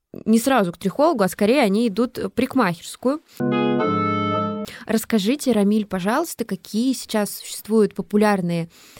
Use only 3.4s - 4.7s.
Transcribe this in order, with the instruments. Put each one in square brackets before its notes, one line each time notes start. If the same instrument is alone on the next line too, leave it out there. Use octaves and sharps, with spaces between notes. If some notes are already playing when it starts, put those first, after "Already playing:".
Already playing: [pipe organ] C#3 G#3 B3 F4 B4
[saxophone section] G#4
[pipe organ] G#2 F3 G#3 D4 G#4 [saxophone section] A4
[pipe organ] G#3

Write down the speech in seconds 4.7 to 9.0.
Расскажите, Рамиль, пожалуйста, какие сейчас существуют популярные